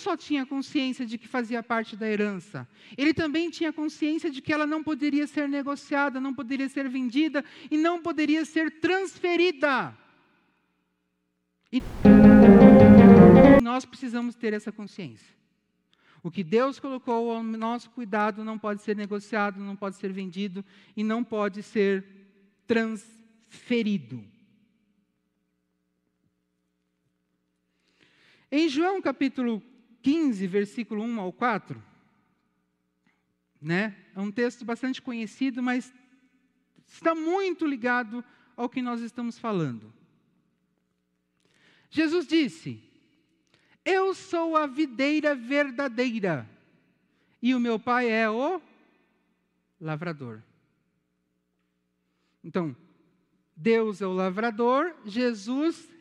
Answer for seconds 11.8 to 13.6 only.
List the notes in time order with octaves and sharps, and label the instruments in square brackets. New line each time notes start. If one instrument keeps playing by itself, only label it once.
[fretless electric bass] G#3 C4
G#3 C4
G3 A#3
G#3 C4
G2 G#3 C4
G3 A#3
A#3
F3 G#3
C4
C#4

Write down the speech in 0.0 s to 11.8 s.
só tinha consciência de que fazia parte da herança, ele também tinha consciência de que ela não poderia ser negociada, não poderia ser vendida e não poderia ser transferida. E